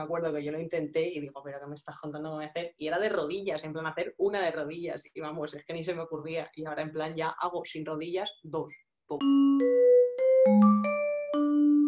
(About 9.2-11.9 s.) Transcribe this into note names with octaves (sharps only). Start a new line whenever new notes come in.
C#4
B4
C5
G#3
D6
D5
D4